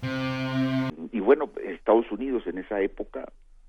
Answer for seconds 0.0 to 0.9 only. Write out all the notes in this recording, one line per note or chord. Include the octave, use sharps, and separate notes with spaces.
C3